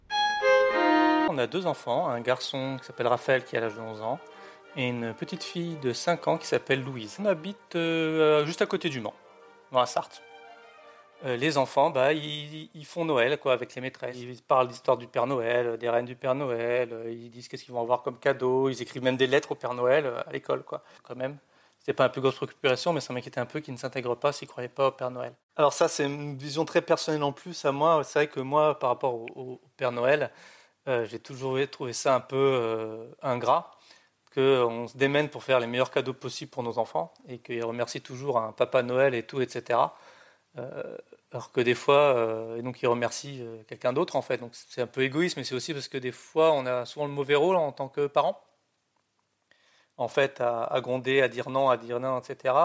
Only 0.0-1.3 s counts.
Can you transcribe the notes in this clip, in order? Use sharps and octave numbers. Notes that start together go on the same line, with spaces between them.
G#5
G#4 C5
D#4 F4